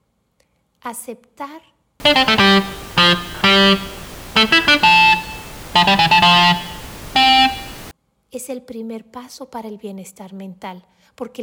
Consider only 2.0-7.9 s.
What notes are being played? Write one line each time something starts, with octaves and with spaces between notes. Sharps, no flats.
D4
C4
A3
G3
F3
G3
A3
E4
D4
F3
F3
G3
E3
F3
F3
C4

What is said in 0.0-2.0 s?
Aceptar